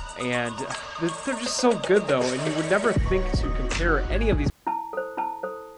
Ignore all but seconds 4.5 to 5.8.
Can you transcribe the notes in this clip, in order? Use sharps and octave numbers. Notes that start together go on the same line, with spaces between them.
E4 A5
A4 C5
E4 A5
A4 C5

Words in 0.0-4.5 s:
and they're just so good though, and you would never think to compare any of these